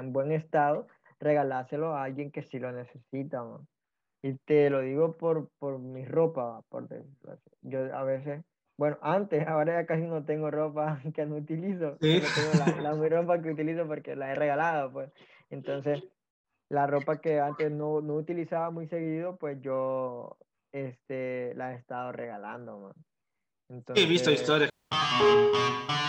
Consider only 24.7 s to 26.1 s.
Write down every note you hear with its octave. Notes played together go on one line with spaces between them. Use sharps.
D#3
D3
B2
A#2 G#4
B2
D3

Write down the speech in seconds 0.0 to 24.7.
en buen estado, regaláselo a alguien que sí lo necesita. Y te lo digo por, por mi ropa, por Yo a veces bueno, antes, ahora ya casi no tengo ropa que no utilizo. tengo la, la, ropa que utilizo porque la he regalado, pues. Entonces, la ropa que antes no, no utilizaba muy seguido, pues yo este, la he estado regalando, man. Entonces, he visto historias